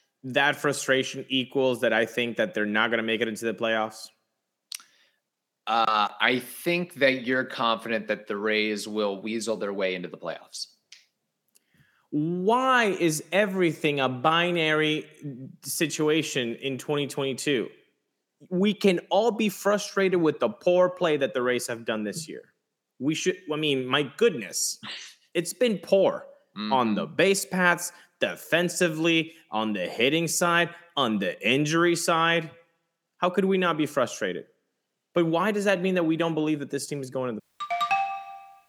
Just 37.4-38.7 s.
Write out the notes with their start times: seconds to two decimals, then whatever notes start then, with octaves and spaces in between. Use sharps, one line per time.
37.60 D6
37.70 F5
37.81 D6
37.91 G5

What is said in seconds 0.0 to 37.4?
that frustration equals that I think that they're not going to make it into the playoffs? Uh, I think that you're confident that the Rays will weasel their way into the playoffs. Why is everything a binary situation in 2022? We can all be frustrated with the poor play that the Rays have done this year. We should, I mean, my goodness, it's been poor mm-hmm. on the base paths, defensively, on the hitting side, on the injury side. How could we not be frustrated? But why does that mean that we don't believe that this team is going to